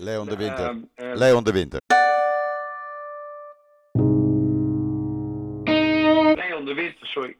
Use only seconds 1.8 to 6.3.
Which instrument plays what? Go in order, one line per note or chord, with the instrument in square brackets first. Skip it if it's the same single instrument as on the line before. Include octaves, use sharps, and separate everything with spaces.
[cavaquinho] D5 F#5
[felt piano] C2 G#2
[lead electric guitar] D#4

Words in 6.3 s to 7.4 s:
Leon de Winter, sorry.